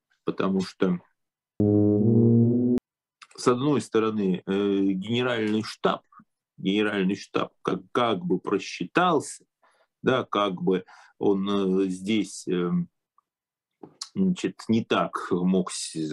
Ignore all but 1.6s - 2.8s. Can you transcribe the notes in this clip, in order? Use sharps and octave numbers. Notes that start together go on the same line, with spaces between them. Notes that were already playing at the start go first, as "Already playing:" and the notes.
Already playing: G#2
A#2
B2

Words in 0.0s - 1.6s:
потому что,